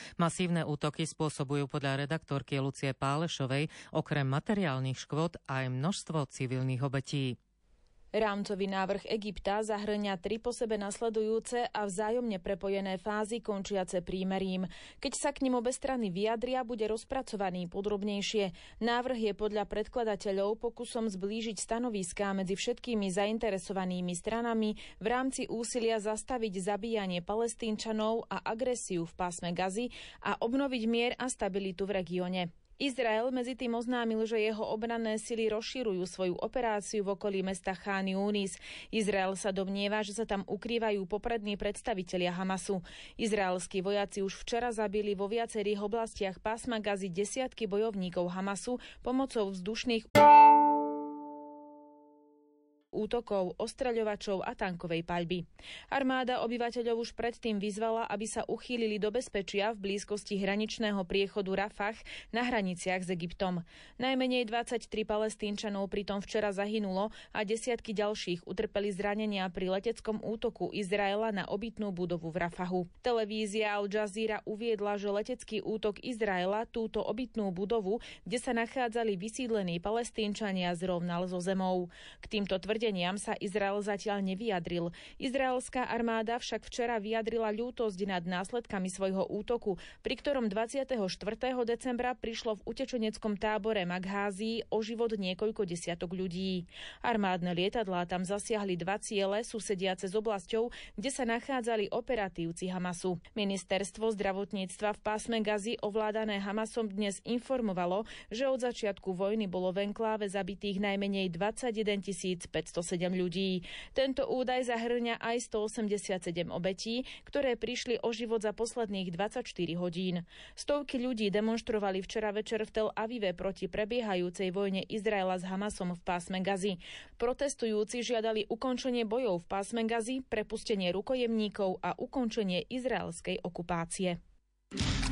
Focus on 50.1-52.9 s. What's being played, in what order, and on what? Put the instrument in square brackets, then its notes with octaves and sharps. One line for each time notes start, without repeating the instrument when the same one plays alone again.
[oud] D4 A4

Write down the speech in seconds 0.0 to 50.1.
Masívne útoky spôsobujú podľa redaktorky Lucie Pálešovej okrem materiálnych škôd aj množstvo civilných obetí. Rámcový návrh Egypta zahrňa tri po sebe nasledujúce a vzájomne prepojené fázy končiace prímerím. Keď sa k nim obe strany vyjadria, bude rozpracovaný podrobnejšie. Návrh je podľa predkladateľov pokusom zblížiť stanoviská medzi všetkými zainteresovanými stranami v rámci úsilia zastaviť zabíjanie palestínčanov a agresiu v pásme Gazy a obnoviť mier a stabilitu v regióne. Izrael medzi tým oznámil, že jeho obranné sily rozširujú svoju operáciu v okolí mesta Chán Yunis. Izrael sa domnieva, že sa tam ukrývajú poprední predstavitelia Hamasu. Izraelskí vojaci už včera zabili vo viacerých oblastiach pásma Gazy desiatky bojovníkov Hamasu pomocou vzdušných